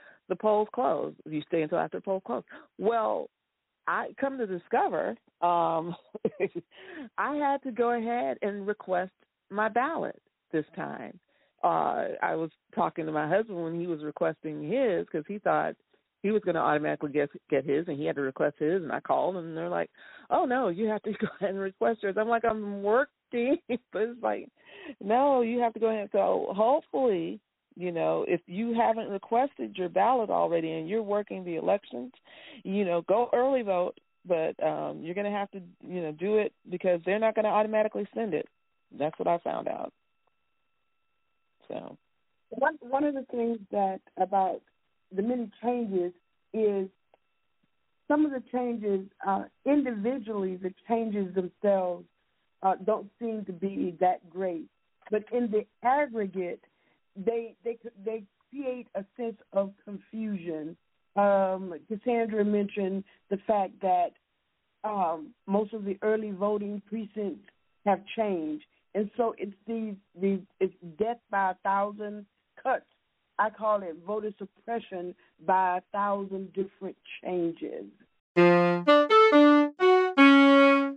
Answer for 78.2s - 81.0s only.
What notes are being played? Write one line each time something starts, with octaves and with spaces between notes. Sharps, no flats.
F3
D4
A4
D4
F#4
C#4